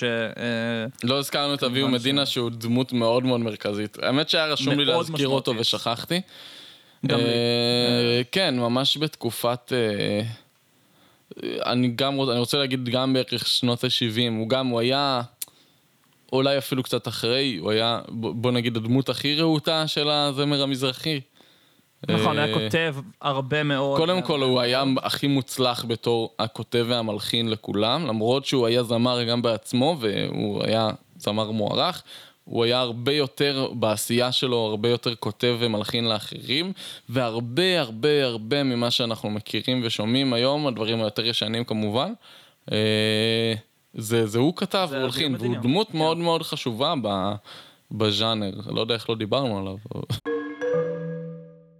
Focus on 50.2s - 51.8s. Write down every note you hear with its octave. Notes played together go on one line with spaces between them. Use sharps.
D4 A#4
D4
B4
E3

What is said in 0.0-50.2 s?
אה, לא הזכרנו את כמובן מדינה שהוא דמות מאוד מאוד מרכזית. האמת שהיה רשום לי להזכיר אותו. ושכחתי. אה, כן, ממש בתקופת... אני גם רוצ- אני רוצה להגיד גם בערך שנות ה-70, הוא גם, הוא היה אולי אפילו קצת אחרי, הוא היה, בוא נגיד, הדמות הכי רהוטה של הזמר המזרחי. נכון, אה, היה כותב הרבה מאוד. קודם כל הוא היה הכי מוצלח בתור הכותב והמלחין לכולם, למרות שהוא היה זמר גם בעצמו והוא היה זמר מוערך, הוא היה הרבה יותר בעשייה שלו, הרבה יותר כותב ומלחין לאחרים, והרבה הרבה הרבה ממה שאנחנו מכירים ושומעים היום, הדברים היותר ישנים כמובן, אה, זה, זה הוא כתב והולחין, אביר והוא. דמות כן. מאוד מאוד חשובה ב... בז'אנר, לא יודע איך לא דיברנו עליו.